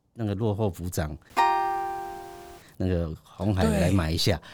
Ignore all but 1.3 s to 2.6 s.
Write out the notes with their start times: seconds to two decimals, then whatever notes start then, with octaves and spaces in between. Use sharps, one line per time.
1.37 F4 G4 A#5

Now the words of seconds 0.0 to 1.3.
那个落后补涨，